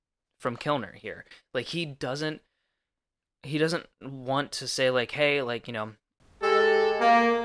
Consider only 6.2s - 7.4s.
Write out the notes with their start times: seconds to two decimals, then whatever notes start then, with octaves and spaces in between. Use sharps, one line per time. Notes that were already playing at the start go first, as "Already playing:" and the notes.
6.42 G#3 G4 A4
7.00 A#3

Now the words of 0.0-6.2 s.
from Kilner here. Like he doesn't he doesn't want to say like hey like you know